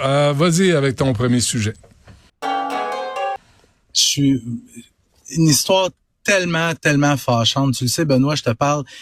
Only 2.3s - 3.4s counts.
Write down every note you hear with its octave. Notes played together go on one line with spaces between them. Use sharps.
E3 C#4 F5 G5
E3 G#3 B3 G#4
C5
G4 C#5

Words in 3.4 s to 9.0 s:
Je suis une histoire tellement, tellement fâchante. Tu le sais, Benoît, je te parle